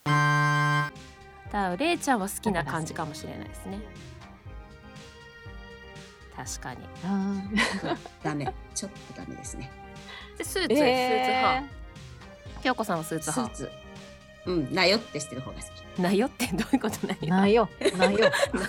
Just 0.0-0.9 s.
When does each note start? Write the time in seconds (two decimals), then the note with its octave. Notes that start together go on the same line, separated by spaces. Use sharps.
0.06 D3 C6 G6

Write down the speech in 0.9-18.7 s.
だからレイちゃんは好きな感じかもしれないですね。確かに。あダメ。ちょっとダメですねでスーツ、ー。スーツえ派。京子さんはスーツスー派ツ。うんなよってしてる方が好き。なよってどういうことなーよないよないよ。